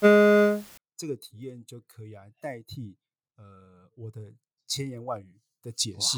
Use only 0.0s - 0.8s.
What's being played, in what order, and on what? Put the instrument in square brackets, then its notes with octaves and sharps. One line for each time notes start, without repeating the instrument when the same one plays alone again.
[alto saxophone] G#3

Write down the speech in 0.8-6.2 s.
这个体验就可以啊，代替呃我的千言万语的解释。